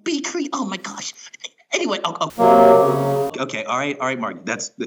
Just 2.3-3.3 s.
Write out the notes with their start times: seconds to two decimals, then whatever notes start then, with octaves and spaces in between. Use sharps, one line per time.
2.38 C3 F#3 A#3
2.81 C#3